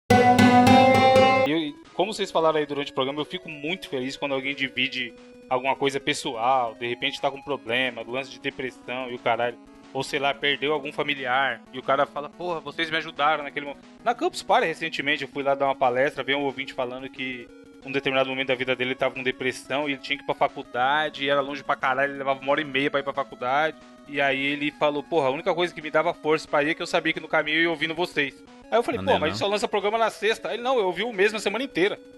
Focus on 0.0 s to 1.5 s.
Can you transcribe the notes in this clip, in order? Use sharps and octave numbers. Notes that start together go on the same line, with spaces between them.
B3
B3
C4
C4
C4